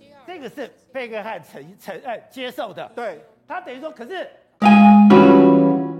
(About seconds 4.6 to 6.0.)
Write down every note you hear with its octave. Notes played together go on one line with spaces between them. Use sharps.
G#3 F5 G#5
E3 G3 C#4 F4 F#4 B4